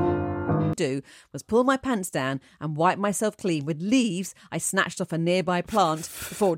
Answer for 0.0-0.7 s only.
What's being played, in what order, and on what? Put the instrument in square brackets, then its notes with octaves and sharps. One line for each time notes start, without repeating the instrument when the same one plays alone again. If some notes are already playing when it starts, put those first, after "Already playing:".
Already playing: [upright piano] G1 F2 D3 F4
G#1 G2 D#3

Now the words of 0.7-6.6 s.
do was pull my pants down and wipe myself clean with leaves I snatched off a nearby plant before